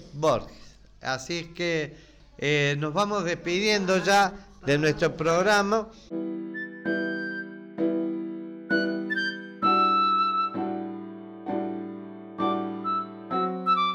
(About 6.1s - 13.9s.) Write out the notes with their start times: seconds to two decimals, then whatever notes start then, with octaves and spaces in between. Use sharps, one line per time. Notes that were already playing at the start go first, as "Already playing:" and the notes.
Already playing: E3 G3 B3 E4
6.54 A6
6.85 E3 G3 B3 E4 G6
7.78 E3 G3 B3 E4
8.70 E3 G3 B3 E4 F#6
9.10 A6
9.15 G6
9.62 A2 G3 D4 F#4 E6
10.54 A2 G3 D4 F#4
11.46 A2 G3 D4 F#4
12.38 A2 G3 D4 F#4 D6
12.84 E6
13.30 F#3 C4 F#4 E6
13.66 E6
13.76 D6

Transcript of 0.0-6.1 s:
Borges. Así es que eh, nos vamos despidiendo ya de nuestro programa